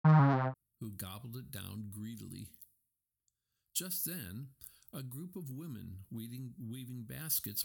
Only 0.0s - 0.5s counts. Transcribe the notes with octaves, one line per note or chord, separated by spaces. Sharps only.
D#3
C#3
C3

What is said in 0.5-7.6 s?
who gobbled it down greedily. Just then, a group of women weaving, weaving baskets